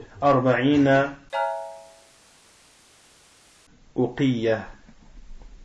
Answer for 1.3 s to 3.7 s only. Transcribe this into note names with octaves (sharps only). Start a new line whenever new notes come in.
C#5 E5 G#5 A#5 F6 F#6